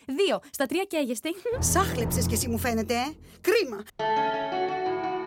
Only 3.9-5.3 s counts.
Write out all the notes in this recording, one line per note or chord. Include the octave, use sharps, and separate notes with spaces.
A3
C#4
A3
F#4
F#4
A2
F#4